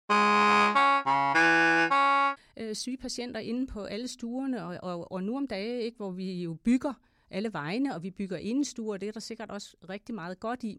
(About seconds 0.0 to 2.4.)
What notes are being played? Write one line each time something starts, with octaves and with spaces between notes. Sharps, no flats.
G#3
C#4
C#3
E3
C#4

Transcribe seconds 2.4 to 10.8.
øh, syge patienter inde på alle stuerne, og, og, og nu om dagen, ikke, hvor vi jo bygger alle vejene, og vi bygger indestuer, det er der sikkert også rigtig meget godt i,